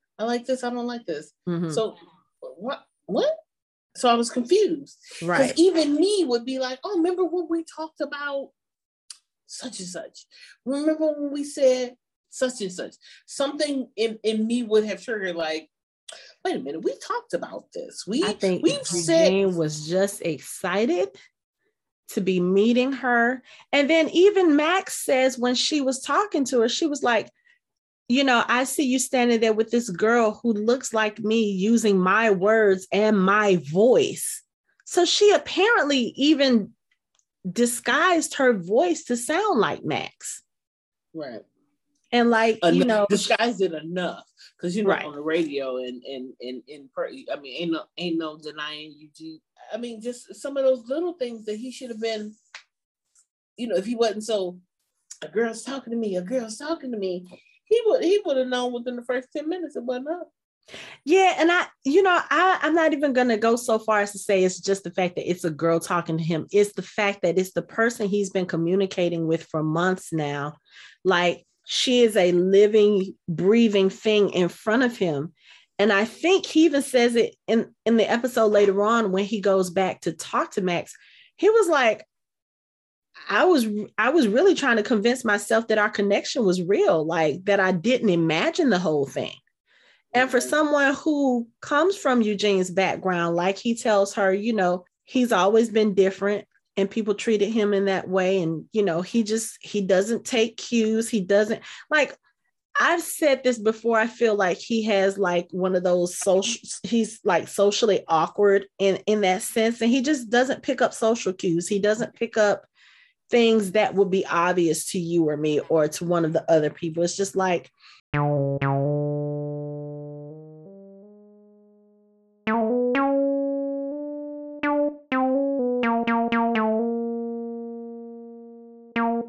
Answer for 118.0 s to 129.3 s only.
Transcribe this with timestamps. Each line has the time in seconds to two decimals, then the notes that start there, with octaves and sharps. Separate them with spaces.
118.14 D3
118.37 C#3
118.61 C#3
118.85 D3
120.30 D#3
120.66 G3
121.03 G#3
122.47 A3
122.54 A#3
122.61 A3
122.70 B3
122.95 C#4
123.91 D4
124.63 D4
125.12 C4
125.35 C#4
125.59 B3
125.83 A#3
126.07 A#3
126.32 A#3
126.55 A3
126.79 A#3
128.96 A#3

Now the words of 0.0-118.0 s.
I like this, I don't like this. Mm-hmm. So what what? So I was confused. Right. Even me would be like, oh, remember when we talked about such and such? Remember when we said such and such? Something in, in me would have triggered like, wait a minute, we talked about this. We I think we've said was just excited to be meeting her. And then even Max says when she was talking to her, she was like, you know, I see you standing there with this girl who looks like me using my words and my voice. So she apparently even disguised her voice to sound like Max. Right. And like, enough, you know, disguised it enough because you know right. on the radio and and and in I mean ain't no ain't no denying you. I mean just some of those little things that he should have been. You know, if he wasn't so, a girl's talking to me, a girl's talking to me, he would he would have known within the first ten minutes it wasn't up. Yeah, and I, you know, I, I'm not even gonna go so far as to say it's just the fact that it's a girl talking to him. It's the fact that it's the person he's been communicating with for months now. Like she is a living, breathing thing in front of him. And I think he even says it in, in the episode later on when he goes back to talk to Max. He was like, I was I was really trying to convince myself that our connection was real, like that I didn't imagine the whole thing. And for mm-hmm. someone who comes from Eugene's background, like he tells her, you know, he's always been different and people treated him in that way. And, you know, he just, he doesn't take cues. He doesn't like, I've said this before. I feel like he has like one of those social, he's like socially awkward in, in that sense. And he just doesn't pick up social cues. He doesn't pick up things that would be obvious to you or me or to one of the other people. It's just like,